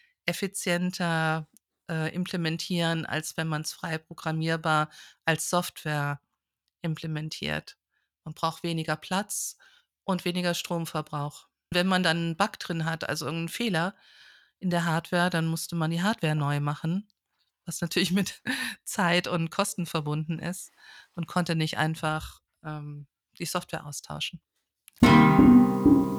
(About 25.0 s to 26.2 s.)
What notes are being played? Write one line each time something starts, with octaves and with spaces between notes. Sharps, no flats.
C3 D#3 G3 A#3
C4
B3
C#4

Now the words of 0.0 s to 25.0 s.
effizienter äh, implementieren, als wenn man es frei programmierbar als Software implementiert. Man braucht weniger Platz und weniger Stromverbrauch. Wenn man dann einen Bug drin hat, also irgendeinen Fehler in der Hardware, dann musste man die Hardware neu machen, was natürlich mit Zeit und Kosten verbunden ist und konnte nicht einfach ähm, die Software austauschen.